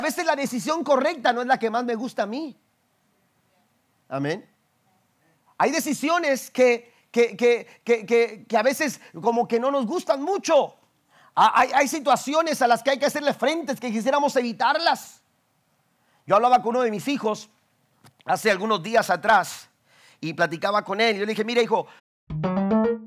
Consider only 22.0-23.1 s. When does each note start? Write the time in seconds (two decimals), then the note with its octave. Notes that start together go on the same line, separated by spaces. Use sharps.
22.30 D#3
22.43 F#3
22.56 G3
22.70 A3
22.84 A#3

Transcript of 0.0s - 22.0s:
veces la decisión correcta no es la que más me gusta a mí. Amén. Hay decisiones que, que, a veces como que no nos gustan mucho. Hay, hay, situaciones a las que hay que hacerle frente, que quisiéramos evitarlas. Yo hablaba con uno de mis hijos hace algunos días atrás y platicaba con él. Y yo le dije, mira hijo,